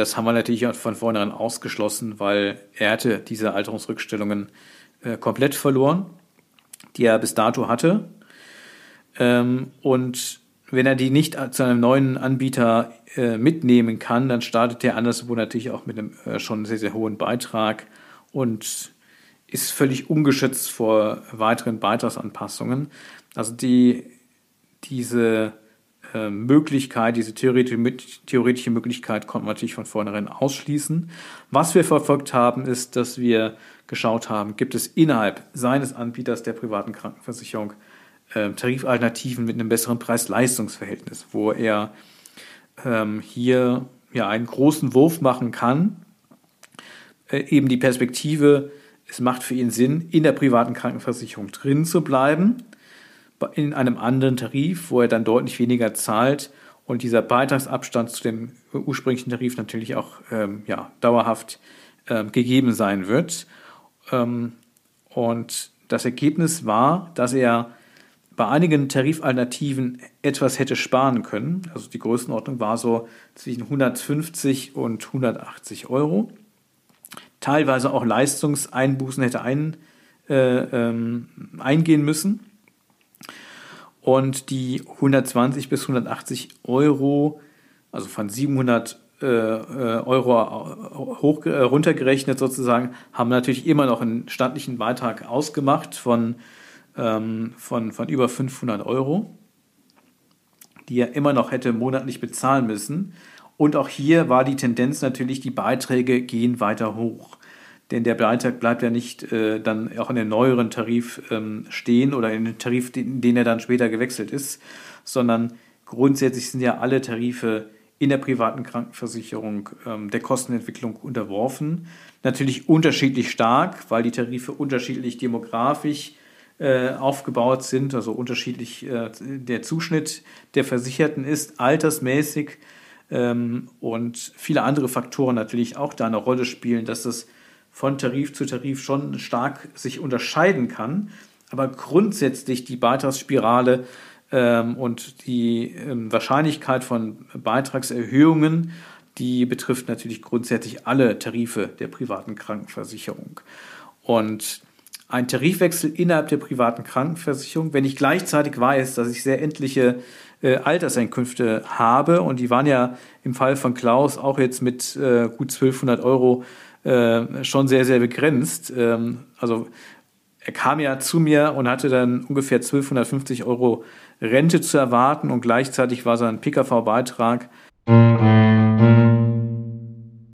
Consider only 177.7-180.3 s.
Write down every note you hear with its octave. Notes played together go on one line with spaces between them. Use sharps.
A#2
A2
A#2